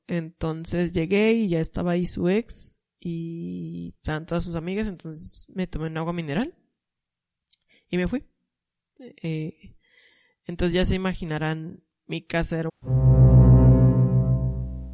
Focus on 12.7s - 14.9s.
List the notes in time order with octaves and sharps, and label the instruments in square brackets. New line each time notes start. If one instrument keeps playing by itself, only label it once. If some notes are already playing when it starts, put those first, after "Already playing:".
[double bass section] B1 C3